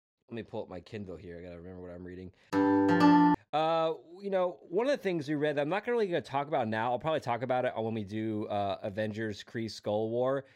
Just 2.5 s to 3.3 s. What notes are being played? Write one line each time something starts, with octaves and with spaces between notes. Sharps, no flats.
G2
F3
D4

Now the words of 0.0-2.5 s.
let me pull up my Kindle here. I gotta remember what I'm reading.